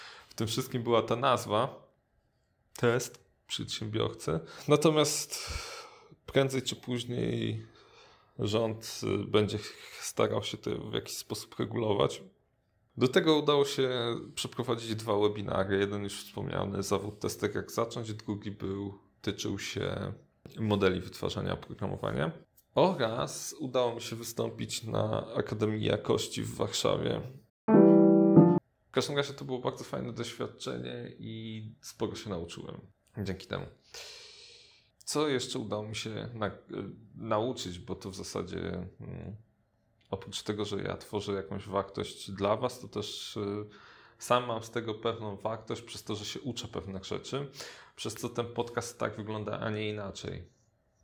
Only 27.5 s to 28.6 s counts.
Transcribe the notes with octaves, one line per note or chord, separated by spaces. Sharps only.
A3
E3 G3
D3 F3